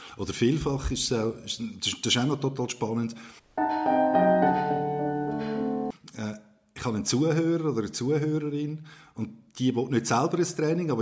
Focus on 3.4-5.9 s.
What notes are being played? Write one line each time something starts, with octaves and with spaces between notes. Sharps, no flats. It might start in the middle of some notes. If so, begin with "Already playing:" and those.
D#4 F#5 A5
C4 D#5 G5
F#3 D#5 G5
D3 F#5 A5
D3
D4
A3
C4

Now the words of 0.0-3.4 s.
Oder vielfach ist es auch, das ist auch noch total spannend,